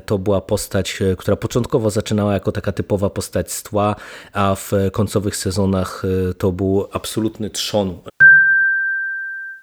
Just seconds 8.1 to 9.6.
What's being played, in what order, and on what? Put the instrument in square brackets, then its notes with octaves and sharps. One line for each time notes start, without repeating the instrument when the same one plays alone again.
[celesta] G6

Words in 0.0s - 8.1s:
to była postać, e, która początkowo zaczynała jako taka typowa postać z tła, a w końcowych sezonach to był absolutny trzon